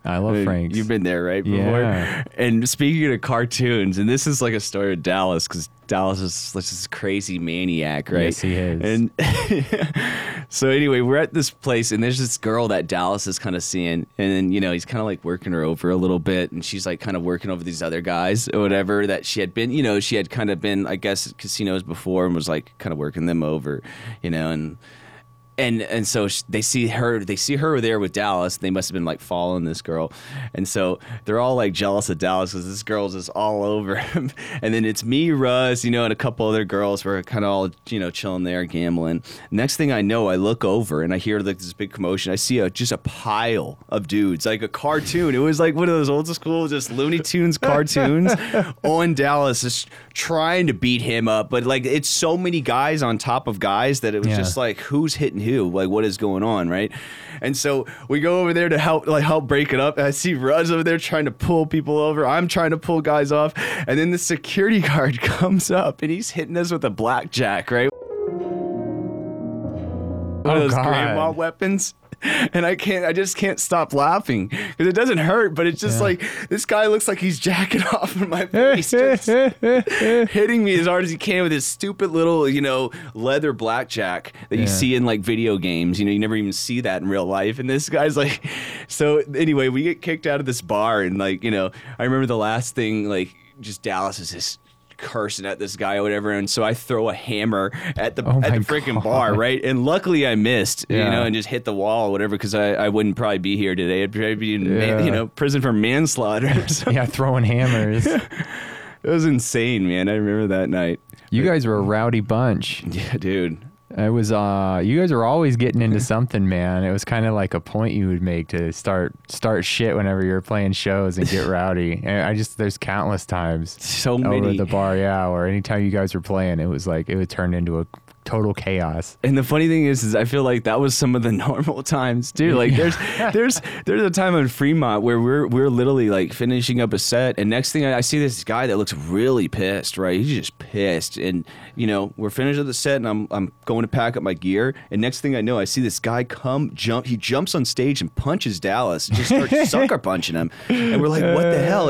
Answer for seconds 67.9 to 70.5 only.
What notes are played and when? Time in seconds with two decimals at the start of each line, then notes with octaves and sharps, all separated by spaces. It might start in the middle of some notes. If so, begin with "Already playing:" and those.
67.92 B4
68.02 A#4
68.10 G#4
68.19 F#4
68.27 F#3 F4
68.41 F4
68.44 D#4
68.50 F#3
68.61 C#4
68.73 A#2
68.78 D#4
68.88 C#4
68.96 F#3 D#4
69.18 F#3
69.41 A#2
69.64 F2 C#4
69.87 F3 B3
70.10 F2 C#4